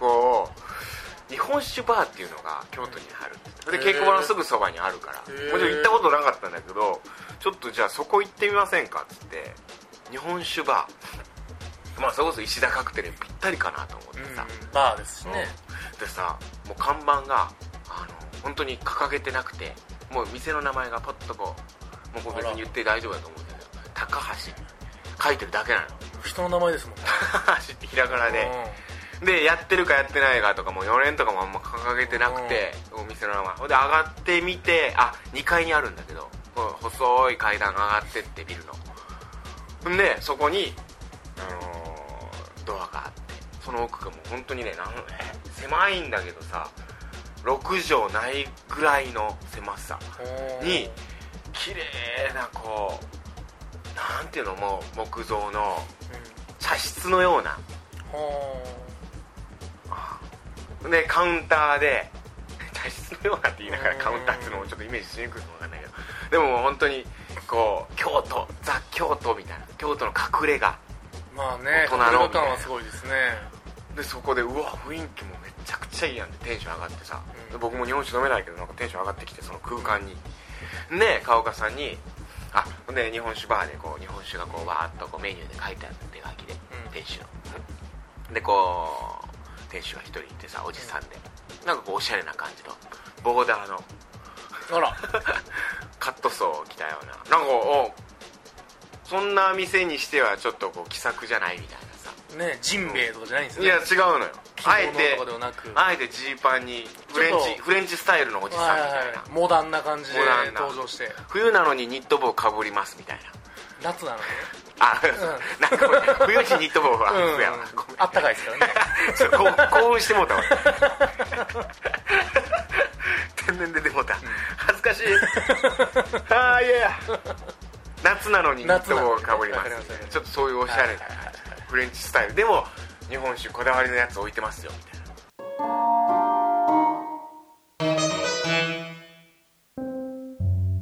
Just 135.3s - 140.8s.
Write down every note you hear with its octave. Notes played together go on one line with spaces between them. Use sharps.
C#5
A#3 D4
D4 F4 G4
D#3 D#4 B5 C#6
D#3
D#5
F#2
B4
E3
C4
F#2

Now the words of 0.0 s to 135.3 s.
こう日本酒バーっていうのが京都にあるで稽古場のすぐそばにあるから。もちろん行ったことなかったんだけどちょっとじゃあそこ行ってみませんかっつって。日本酒バー。まあそれこそ石田カクテルにぴったりかなと思ってさ、うんバーですしね、ってさもう看板があの本当に掲げてなくてもう店の名前がポッとこうもうこれ別に言って大丈夫だと思うんだけど高橋。書いてるだけなの。人の名前ですもんね高橋ってひらがなで。でやってるかやってないかとかも4年とかもあんま掲げてなくてお店の名前。ほんで上がってみてあ2階にあるんだけど細い階段上がってってビルの。ほんでそこに、あのードアがあってその奥がもう本当にねなんえ狭いんだけどさ 6畳ないぐらいの狭さ うんに綺麗なこうなんていうのもう木造の茶室のような。うん。でカウンターで茶室のようなって言いながらカウンターっていうのもちょっとイメージしにくいかもわかんないけど。でも本当にこう京都ザ京都みたいな京都の隠れ家。まあね大人の。隠れ家感はすごいですねでそこでうわ雰囲気もめちゃくちゃいいやんってテンション上がってさ、うん。で僕も日本酒飲めないけどなんかテンション上がってきてその空間に。で川岡さんにあほんで日本酒バーでこう日本酒がこうわーっとこうメニューで書いてある手書きで、うん。店主の。でこう店主が一人いてさおじさんで、なんかこうおしゃれな感じのボーダーのあら。カットソーを着たような。なんかおそんな店にしてはちょっとこう気さくじゃないみたいな。さねジンベエとかじゃないんですよね。いや違うのよ。あえてあえてジーパンにフレンチフレンチスタイルのおじさんみたいな、はいはいはい。モダンな感じで登場して。冬なのにニット帽かぶりますみたいな。夏なのにね。あ、なんかごめん。冬にニット帽はあったかいですからね。ちょっとこう興奮してもうたわ。天然で出もうた、恥ずかしい。ああいや夏なのにニット帽をかぶります。ちょっとそういうおしゃれなはいはいはいフレンチスタイル。でも日本酒こだわりのやつ置いてますよみたい